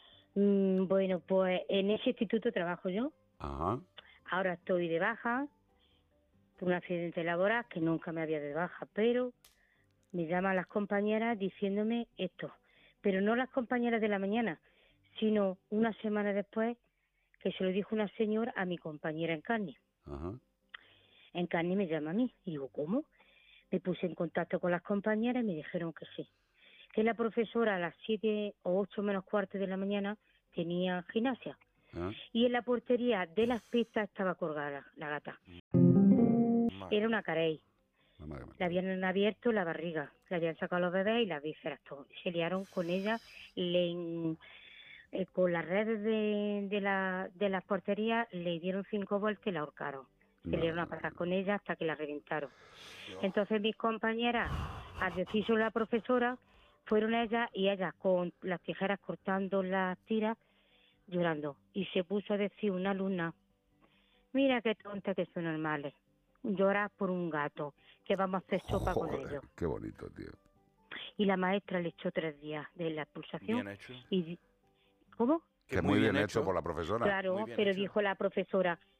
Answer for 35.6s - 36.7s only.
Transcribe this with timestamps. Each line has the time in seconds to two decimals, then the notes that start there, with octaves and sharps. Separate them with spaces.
35.74 C3 F3
35.96 G3
36.11 C4
36.17 D2 A#3